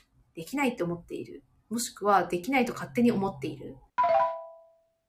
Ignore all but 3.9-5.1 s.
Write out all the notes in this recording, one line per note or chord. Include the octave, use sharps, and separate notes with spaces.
B5
F5
E5
G5
B5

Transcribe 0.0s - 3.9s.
できないって思っている。もしくはできないと勝手に思っている。